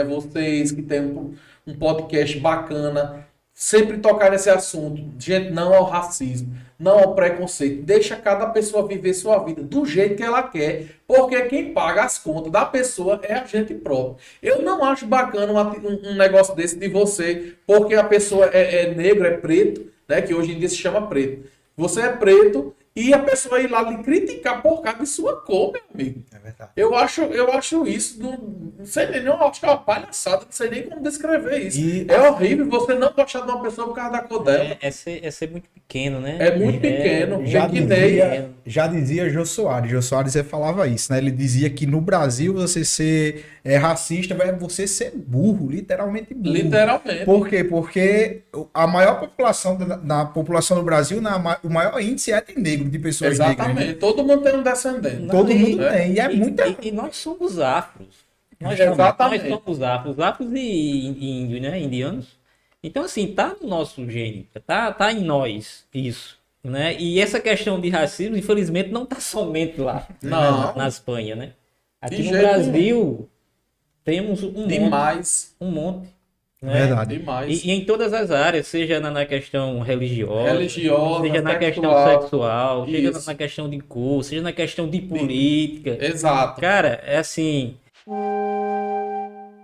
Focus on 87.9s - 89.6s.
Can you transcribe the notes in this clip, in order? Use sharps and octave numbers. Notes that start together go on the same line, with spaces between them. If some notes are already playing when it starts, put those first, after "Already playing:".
G#3 G5